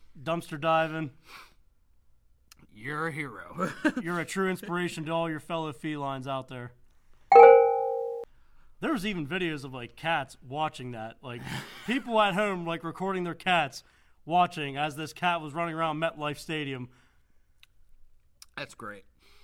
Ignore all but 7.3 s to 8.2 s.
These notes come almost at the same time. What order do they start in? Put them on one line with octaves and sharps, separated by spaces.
G5 A#4 G#5 C5